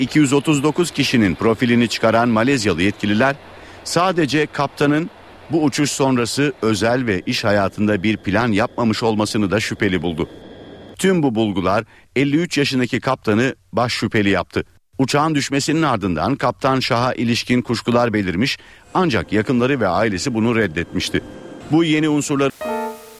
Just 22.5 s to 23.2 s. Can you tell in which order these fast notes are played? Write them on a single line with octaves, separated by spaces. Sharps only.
D#5 A#3 A4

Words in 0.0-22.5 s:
239 kişinin profilini çıkaran Malezyalı yetkililer sadece kaptanın bu uçuş sonrası özel ve iş hayatında bir plan yapmamış olmasını da şüpheli buldu. Tüm bu bulgular 53 yaşındaki kaptanı baş şüpheli yaptı. Uçağın düşmesinin ardından kaptan Şah'a ilişkin kuşkular belirmiş ancak yakınları ve ailesi bunu reddetmişti. Bu yeni unsurlar